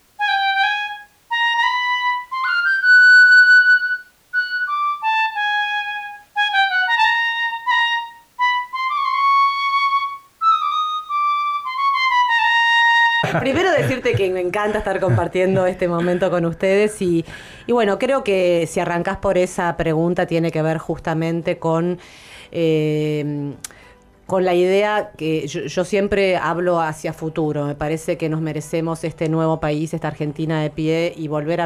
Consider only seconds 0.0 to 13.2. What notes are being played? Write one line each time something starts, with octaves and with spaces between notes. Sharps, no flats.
G#5
G5
G5
G#5
A#5
A#5
B5
C6
F#6
F6
G6
F#6
F#6
D6
A5
G#5
G#5
G5
F#5
A#5
A5
A#5
B5
A#5
B5
C6
D6
C#6
C6
C#6
E6
D#6
D6
D#6
D6
C6
C#6
C6
B5
A#5
A5
A#5